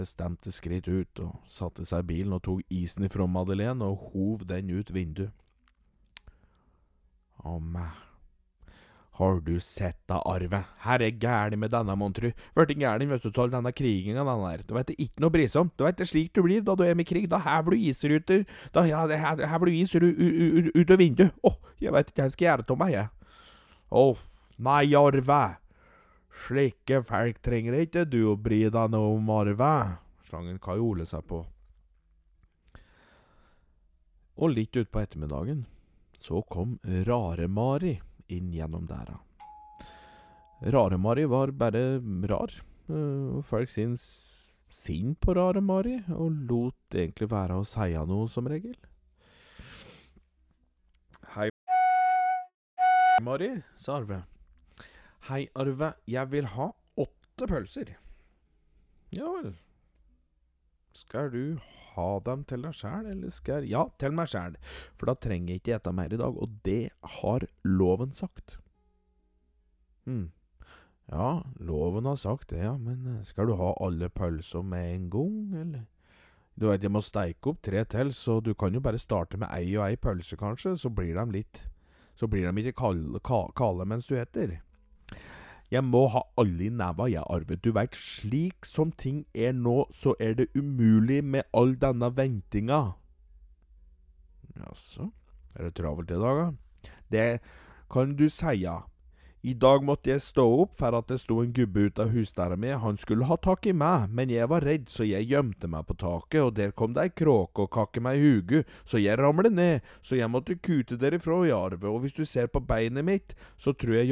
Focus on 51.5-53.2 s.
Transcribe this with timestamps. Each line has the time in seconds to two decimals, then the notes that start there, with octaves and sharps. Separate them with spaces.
51.69 F#5
52.79 F#5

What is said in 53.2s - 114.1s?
Mari, sa Arve. Hei, Arve, jeg vil ha åtte pølser. Ja vel. Skal du ha dem til deg sjæl, eller skal Ja, til meg sjæl, for da trenger jeg ikke ete mer i dag, og det har loven sagt. Hm. Ja, loven har sagt det, ja, men eh, skal du ha alle pølser med en gang, eller? Du veit jeg må steike opp tre til, så du kan jo bare starte med ei og ei pølse, kanskje, så blir de litt Så blir de ikke kalde, ka- kalde mens du eter. Jeg må ha alle i neva, jeg, Arve. Du veit, slik som ting er nå, så er det umulig med all denne ventinga. Jaså, er det travelt i dag, da? Det kan du seia. I dag måtte jeg stå opp for at det sto en gubbe ut av husdæra mi. Han skulle ha tak i meg, men jeg var redd, så jeg gjemte meg på taket, og der kom det ei kråke og kakke meg i huget, så jeg ramlet ned, så jeg måtte kute derifra arve, og hvis du ser på beinet mitt, så tror jeg